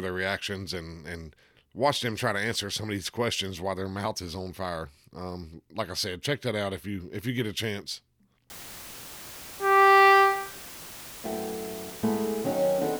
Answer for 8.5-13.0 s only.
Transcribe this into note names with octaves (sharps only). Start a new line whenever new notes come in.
G4
F#2 A3 E4 B4 E5 G5
G#3 A3 B3 E4 G#4 A4
D#3 F#3 C#4 D#4
B3 C4 D4 D#4 G#4 A4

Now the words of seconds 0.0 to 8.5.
their reactions and and watch them try to answer some of these questions while their mouth is on fire. Um, like I said, check that out if you if you get a chance.